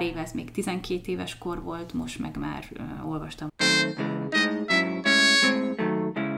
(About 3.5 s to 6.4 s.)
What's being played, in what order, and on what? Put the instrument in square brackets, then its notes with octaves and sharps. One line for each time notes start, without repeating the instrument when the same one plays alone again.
[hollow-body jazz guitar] F#2 D#3 A3 C4 [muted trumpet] C5
[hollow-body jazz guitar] C#2 C#3 E3 G#3
[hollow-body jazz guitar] A2 G#3 D#4 [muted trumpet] D#5
[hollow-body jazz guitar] G#2 F#3 C#4 E4 [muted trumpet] E5
[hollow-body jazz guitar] A2 G#3 C#4 E4 [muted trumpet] C#5
[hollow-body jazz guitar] A2 G#3 C4
D#2 D#3 F#3 A3
C#3 G#3 C#4 E4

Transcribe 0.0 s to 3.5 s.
éve ez még 12 éves kor volt, most meg már uh, olvastam